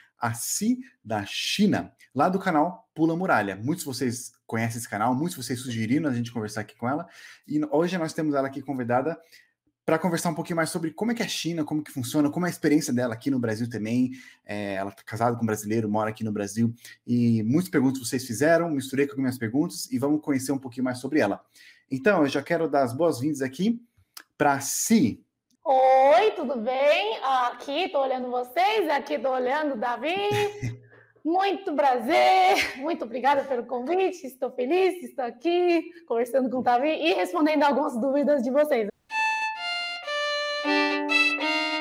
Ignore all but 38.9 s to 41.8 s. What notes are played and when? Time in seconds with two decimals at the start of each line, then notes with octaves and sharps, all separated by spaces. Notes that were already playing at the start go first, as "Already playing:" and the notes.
39.12 A5
39.58 F5
40.05 D5
40.65 D4 G4
41.10 E5 E6
41.40 D#4 F5